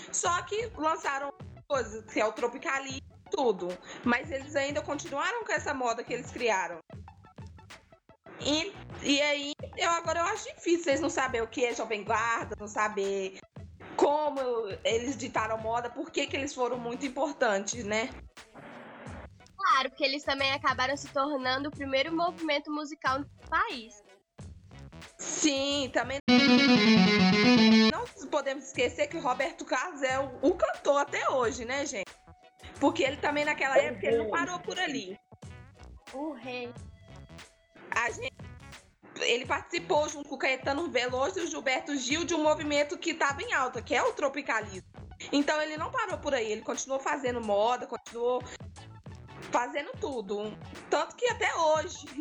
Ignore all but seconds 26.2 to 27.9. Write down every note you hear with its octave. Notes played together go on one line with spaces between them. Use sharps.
B3
C#4
B3
C#4
B3
G#3
A3
F#3
G#3
F#3
G#3
B3
A3
A3